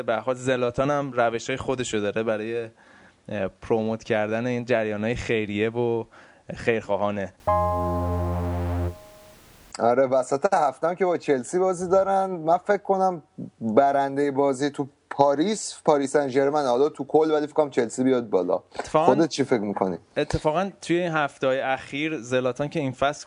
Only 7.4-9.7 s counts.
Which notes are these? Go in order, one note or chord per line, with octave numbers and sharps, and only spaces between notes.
F2 D#5 G#5 C6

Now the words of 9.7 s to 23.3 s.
آره وسط هفته هم که با چلسی بازی دارن من فکر کنم برنده بازی تو پاریس پاریس سن ژرمن حالا تو کل ولی فکر چلسی بیاد بالا. اتفاقاً- خودت چی فکر می‌کنی؟ اتفاقا توی این هفته های اخیر زلاتان که این فصل